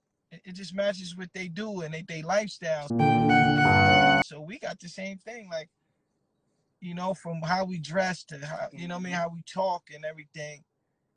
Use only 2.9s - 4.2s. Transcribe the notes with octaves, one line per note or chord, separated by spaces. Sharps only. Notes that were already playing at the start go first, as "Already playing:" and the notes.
Already playing: A#2
D3 G5
D3
F#5
D3
F#5
G2
C#4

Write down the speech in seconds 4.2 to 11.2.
So we got the same thing like you know from how we dress to how you know I mean how we talk and everything.